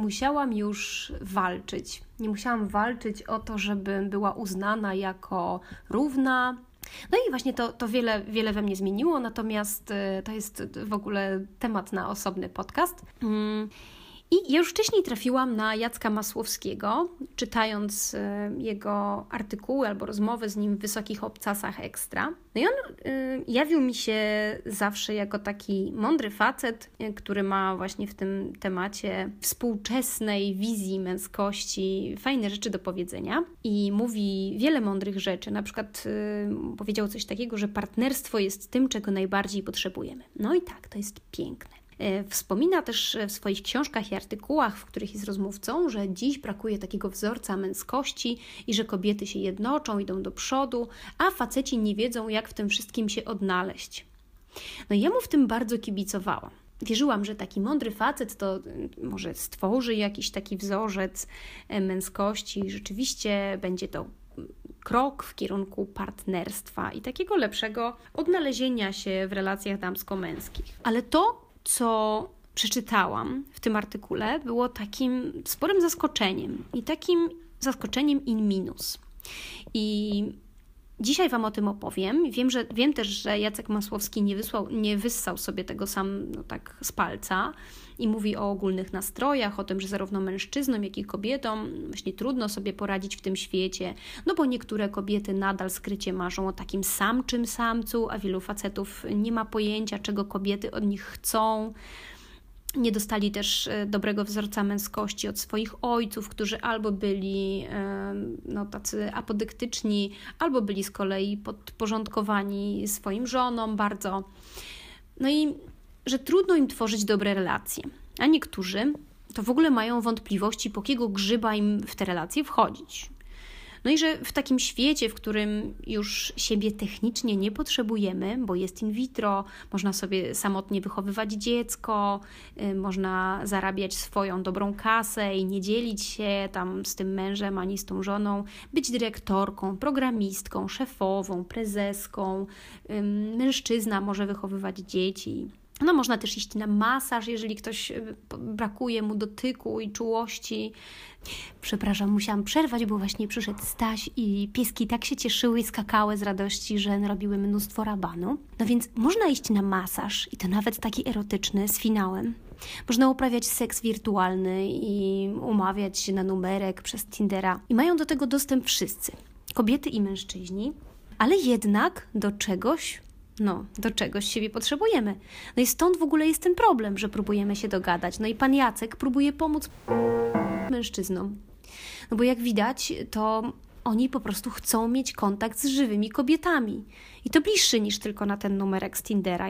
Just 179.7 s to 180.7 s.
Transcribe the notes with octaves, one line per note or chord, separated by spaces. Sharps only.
A#2 A#3
C2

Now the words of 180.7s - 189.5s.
mężczyznom. No bo jak widać, to oni po prostu chcą mieć kontakt z żywymi kobietami. I to bliższy niż tylko na ten numerek z Tindera,